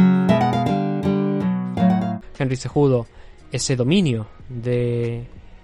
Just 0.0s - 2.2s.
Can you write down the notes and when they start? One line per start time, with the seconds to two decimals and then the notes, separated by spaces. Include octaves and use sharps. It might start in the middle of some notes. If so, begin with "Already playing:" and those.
Already playing: C#3 F#3
0.29 B2 G#3 E5
0.41 F#5
0.53 F5
0.66 D3 G3 F5
1.03 D3 G3
1.40 B2 F#3
1.77 A2 F#3 F5
1.90 F#5
2.01 F5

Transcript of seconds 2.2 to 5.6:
Henry Cejudo, ese dominio de,